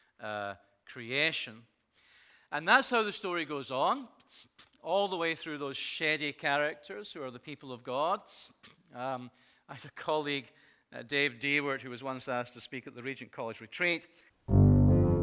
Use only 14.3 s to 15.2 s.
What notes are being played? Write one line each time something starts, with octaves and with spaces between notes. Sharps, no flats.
G1
F2